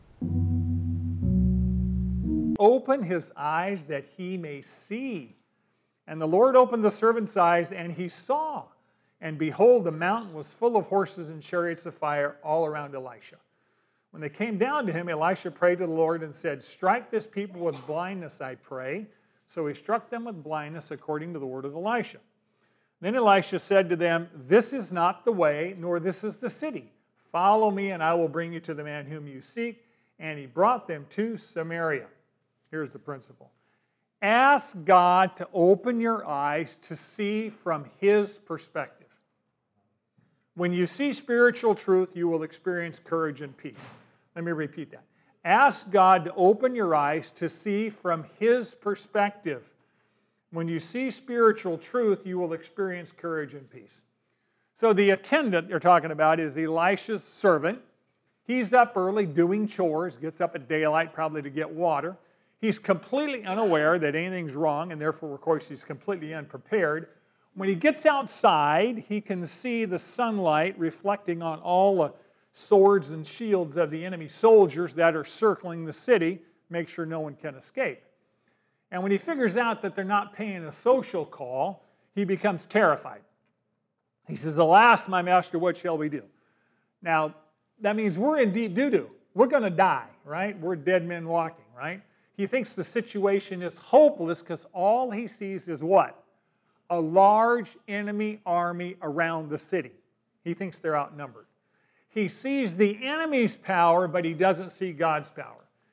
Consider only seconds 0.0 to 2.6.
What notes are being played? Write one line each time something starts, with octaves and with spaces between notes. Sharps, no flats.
F#2 E3 B3
C#2 B2 F#3
E3 A#3 D#4